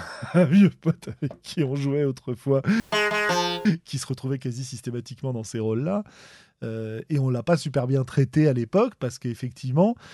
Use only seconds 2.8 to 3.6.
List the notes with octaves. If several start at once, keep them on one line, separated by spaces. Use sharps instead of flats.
G#3
G#3
F3